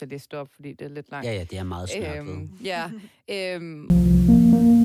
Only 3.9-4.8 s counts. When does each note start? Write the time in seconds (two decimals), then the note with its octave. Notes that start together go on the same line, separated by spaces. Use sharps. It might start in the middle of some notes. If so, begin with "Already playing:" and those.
Already playing: C2 F3
4.05 C2
4.29 A#3
4.53 A#3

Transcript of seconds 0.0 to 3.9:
til at liste op, fordi det er lidt langt. Ja, ja, det er meget snørklet. Øhm, ja, øhm,